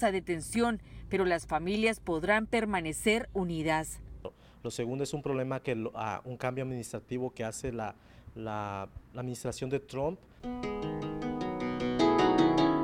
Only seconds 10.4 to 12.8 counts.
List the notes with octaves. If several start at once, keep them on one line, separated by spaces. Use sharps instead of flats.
B3
G#3
D#3
D#3
B3
F#3
B2
B2
A3 E4 G#4
F#3 D#4 F#4
D#3 E4 G#4
D#3 C#4 E4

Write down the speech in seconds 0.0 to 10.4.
a detención, pero las familias podrán permanecer unidas. Lo segundo es un problema que uh, un cambio administrativo que hace la administración de Trump